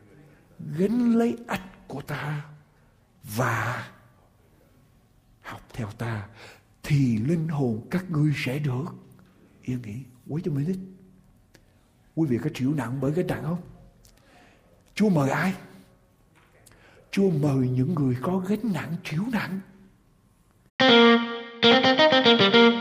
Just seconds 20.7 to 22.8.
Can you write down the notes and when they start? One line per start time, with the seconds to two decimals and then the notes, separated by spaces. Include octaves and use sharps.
20.81 C4
20.88 A#3
21.64 A#3
21.71 C4
21.84 C4
21.99 D#4
22.12 C4
22.26 A#3
22.40 G3
22.54 A#3